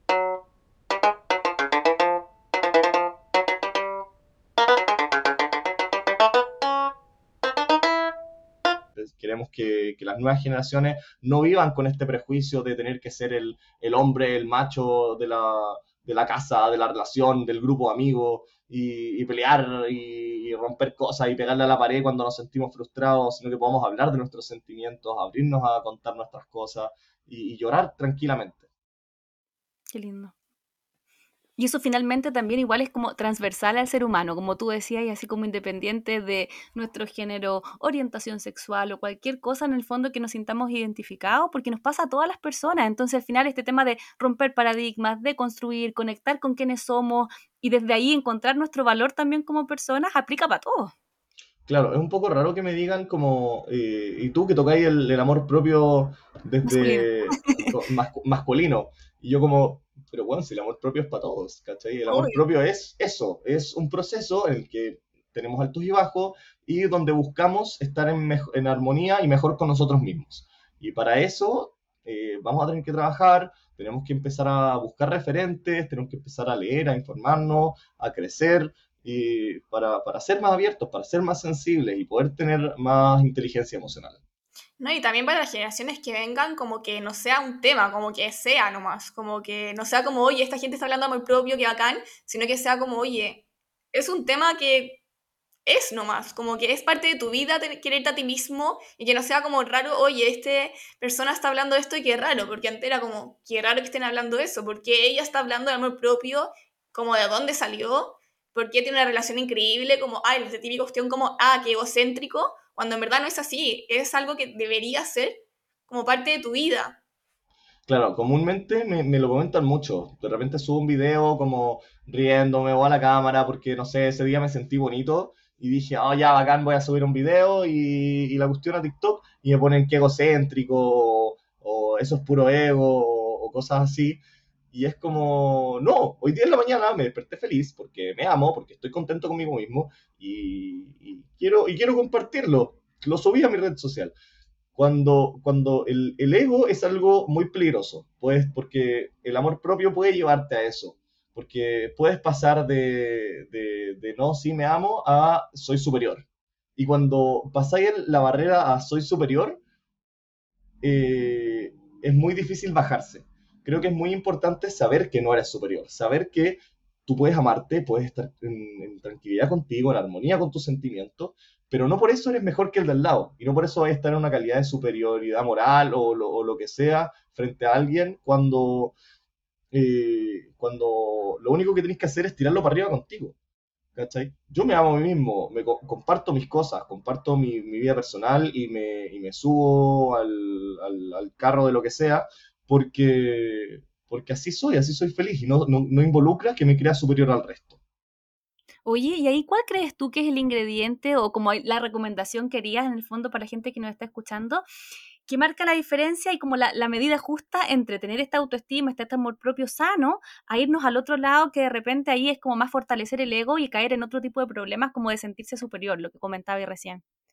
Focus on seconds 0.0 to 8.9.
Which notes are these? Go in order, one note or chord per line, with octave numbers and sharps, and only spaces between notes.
F#3
G3
G#3
F#3
F3
C#3
D3
E3
F3
F#3
F3
E3
F3
F3
F#3
F#3
G3
G3
A#3
B3
F#3
G#3
D3
C#3
C#3
D3
D3
F#3
F#3
G3
G3
A3
B3
C#4
C4
D4
D#4
E4
F4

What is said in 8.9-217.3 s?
queremos que, que, las nuevas generaciones no vivan con este prejuicio de tener que ser el, el hombre, el macho de la, de la, casa, de la relación, del grupo de amigos, y, y pelear y, romper cosas y pegarle a la pared cuando nos sentimos frustrados, sino que podamos hablar de nuestros sentimientos, abrirnos a contar nuestras cosas y, y llorar tranquilamente. Qué lindo. Y eso finalmente también igual es como transversal al ser humano, como tú decías, y así como independiente de nuestro género, orientación sexual o cualquier cosa en el fondo que nos sintamos identificados, porque nos pasa a todas las personas. Entonces al final este tema de romper paradigmas, de construir, conectar con quienes somos y desde ahí encontrar nuestro valor también como personas, aplica para todos. Claro, es un poco raro que me digan como, eh, y tú que tocáis el, el amor propio desde masculino, y yo como, pero bueno, si el amor propio es para todos, ¿cachai? El amor Obvio. propio es eso, es un proceso en el que tenemos altos y bajos y donde buscamos estar en, en armonía y mejor con nosotros mismos. Y para eso eh, vamos a tener que trabajar, tenemos que empezar a buscar referentes, tenemos que empezar a leer, a informarnos, a crecer y para, para ser más abiertos, para ser más sensibles y poder tener más inteligencia emocional. No, y también para las generaciones que vengan, como que no sea un tema, como que sea nomás, como que no sea como, oye, esta gente está hablando amor propio, que bacán, sino que sea como, oye, es un tema que es nomás, como que es parte de tu vida quererte a ti mismo y que no sea como raro, oye, este persona está hablando esto y qué raro, porque antes era como, qué raro que estén hablando eso, porque ella está hablando de amor propio, como de dónde salió, porque tiene una relación increíble, como, ay, la típica cuestión como, ah, qué egocéntrico, cuando en verdad no es así, es algo que debería ser como parte de tu vida. Claro, comúnmente me, me lo comentan mucho. De repente subo un video como riéndome o a la cámara porque, no sé, ese día me sentí bonito y dije, oh, ya, bacán, voy a subir un video y, y la cuestión a TikTok y me ponen que egocéntrico o, o eso es puro ego o, o cosas así. Y es como, no, hoy día en la mañana me desperté feliz porque me amo, porque estoy contento conmigo mismo y, y quiero, y quiero compartirlo. Lo subí a mi red social cuando, cuando el, el ego es algo muy peligroso, pues porque el amor propio puede llevarte a eso, porque puedes pasar de, de, de no, sí me amo, a soy superior. Y cuando pasáis la barrera a soy superior, eh, es muy difícil bajarse. Creo que es muy importante saber que no eres superior, saber que tú puedes amarte, puedes estar en, tranquilidad contigo, en armonía con tus sentimientos, pero no por eso eres mejor que el del lado, y no por eso vas a estar en una calidad de superioridad moral o lo, o lo que sea frente a alguien cuando, eh, cuando lo único que tienes que hacer es tirarlo para arriba contigo. ¿Cachai? Yo me amo a mí mismo, me co- comparto mis cosas, comparto mi, mi vida personal y me, y me subo al- al carro de lo que sea, porque, porque así soy, así soy feliz y no, no, no involucra que me crea superior al resto. Oye, ¿y ahí cuál crees tú que es el ingrediente o como la recomendación que harías en el fondo para la gente que nos está escuchando, que marca la diferencia y como la, la medida justa entre tener esta autoestima, este, este amor propio sano, a irnos al otro lado que de repente ahí es como más fortalecer el ego y caer en otro tipo de problemas como de sentirse superior, lo que comentaba ahí recién.